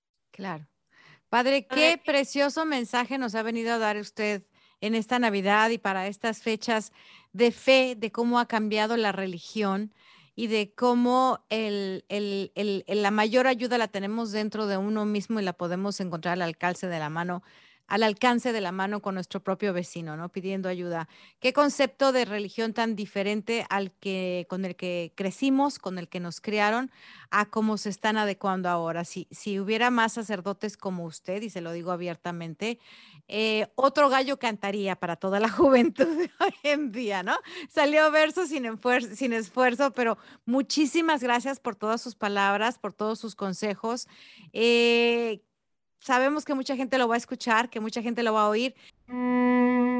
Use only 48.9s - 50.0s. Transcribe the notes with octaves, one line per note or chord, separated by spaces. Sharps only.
B3